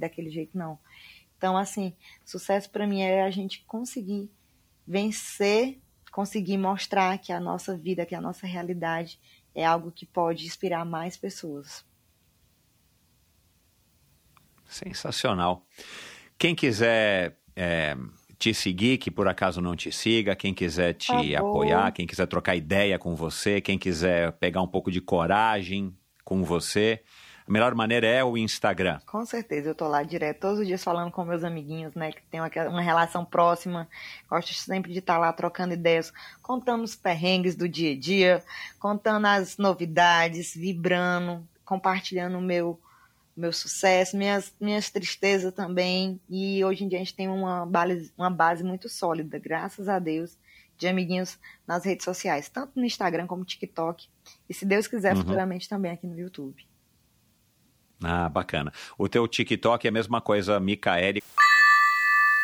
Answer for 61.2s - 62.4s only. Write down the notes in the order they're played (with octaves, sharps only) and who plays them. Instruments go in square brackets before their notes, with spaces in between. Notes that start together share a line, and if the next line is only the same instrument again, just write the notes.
[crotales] D6 A6 B6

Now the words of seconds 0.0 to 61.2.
daquele jeito, não. Então, assim, sucesso para mim é a gente conseguir vencer conseguir mostrar que a nossa vida, que a nossa realidade é algo que pode inspirar mais pessoas. Sensacional. Quem quiser é, te seguir, que por acaso não te siga, quem quiser te apoiar, quem quiser trocar ideia com você, quem quiser pegar um pouco de coragem com você, a melhor maneira é o Instagram. Com certeza, eu tô lá direto, todos os dias falando com meus amiguinhos, né, que tem uma, uma relação próxima. Gosto sempre de estar tá lá trocando ideias, contando os perrengues do dia a dia, contando as novidades, vibrando, compartilhando o meu meu sucesso, minhas, minhas tristezas também. E hoje em dia a gente tem uma base, uma base muito sólida, graças a Deus, de amiguinhos nas redes sociais, tanto no Instagram como no TikTok. E se Deus quiser, uhum. futuramente também aqui no YouTube. Ah, bacana. O teu TikTok é a mesma coisa, Micaele